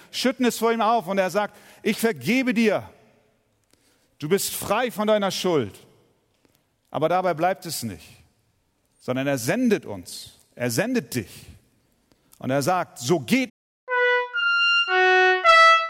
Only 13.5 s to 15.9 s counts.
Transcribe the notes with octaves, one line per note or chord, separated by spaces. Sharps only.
B4
F6
F#4
E5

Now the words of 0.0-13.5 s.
schütten es vor ihm auf und er sagt, ich vergebe dir. Du bist frei von deiner Schuld. Aber dabei bleibt es nicht, sondern er sendet uns. Er sendet dich. Und er sagt, so geht